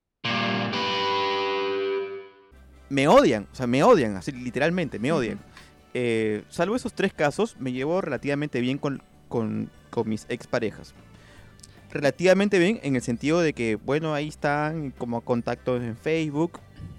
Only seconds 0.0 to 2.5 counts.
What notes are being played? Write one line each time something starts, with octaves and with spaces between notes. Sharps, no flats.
G2 A#2
G4 B4